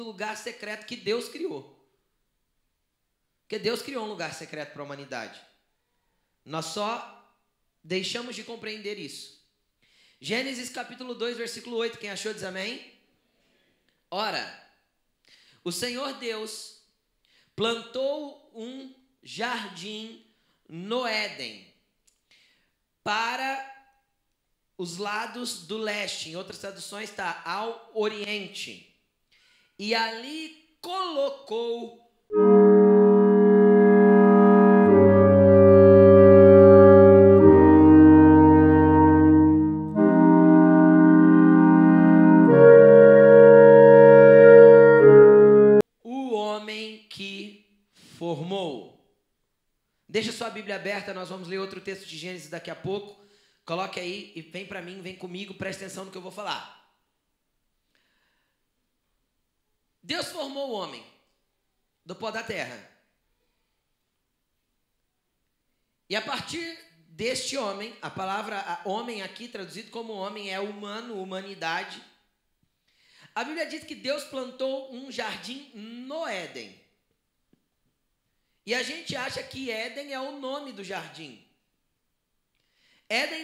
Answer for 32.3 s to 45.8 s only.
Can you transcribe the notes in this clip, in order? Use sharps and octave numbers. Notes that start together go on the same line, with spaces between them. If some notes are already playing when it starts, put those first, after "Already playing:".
G3 A#3 D#4 G#4
G2 G3 C#4 G4 C#5
F2 D#3 G#3 D#4
F3 G#3 C4 D#4 G4
C#3 G#3 D#4 A#4 C#5
C#3 G#3 C#4 G#4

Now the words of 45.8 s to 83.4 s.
o homem que formou. Deixa sua Bíblia aberta, nós vamos ler outro texto de Gênesis daqui a pouco. Coloque aí e vem para mim, vem comigo, preste atenção no que eu vou falar. Deus formou o homem do pó da terra. E a partir deste homem, a palavra homem aqui traduzido como homem é humano, humanidade. A Bíblia diz que Deus plantou um jardim no Éden. E a gente acha que Éden é o nome do jardim. Éden